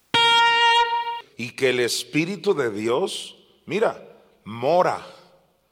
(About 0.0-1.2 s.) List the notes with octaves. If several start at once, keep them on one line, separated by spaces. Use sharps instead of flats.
A#4